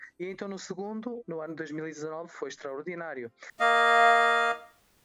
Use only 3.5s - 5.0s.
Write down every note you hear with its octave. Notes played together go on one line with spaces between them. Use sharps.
A#3 D#5 F5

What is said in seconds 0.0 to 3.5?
E então no segundo, no ano 2019, foi extraordinário.